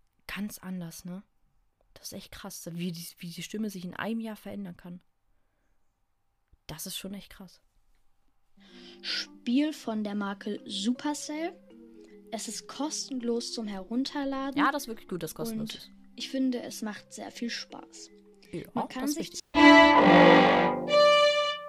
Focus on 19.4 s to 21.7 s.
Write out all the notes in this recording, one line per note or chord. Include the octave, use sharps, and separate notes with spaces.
D4 E4
G1 F3
D5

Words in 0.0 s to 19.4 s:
ganz anders, ne? Das ist echt krass, wie die, wie die Stimme sich in einem Jahr verändern kann. Das ist schon echt krass. Spiel von der Marke Supercell. Es ist kostenlos zum Herunterladen. Ja, das ist wirklich gut, dass kostenlos ist. Ich finde, es macht sehr viel Spaß. Ja, Man kann sich richtig.